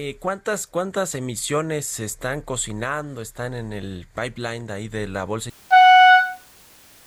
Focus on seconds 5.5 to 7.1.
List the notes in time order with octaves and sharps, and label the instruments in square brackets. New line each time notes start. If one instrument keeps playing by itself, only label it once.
[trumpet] F#5